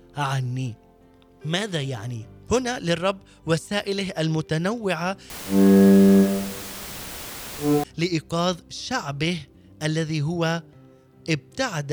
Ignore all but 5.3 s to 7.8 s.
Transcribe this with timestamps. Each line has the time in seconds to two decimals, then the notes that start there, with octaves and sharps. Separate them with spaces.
5.46 G2
7.59 D3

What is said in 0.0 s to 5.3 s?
عني. ماذا يعني؟ هنا للرب وسائله المتنوعة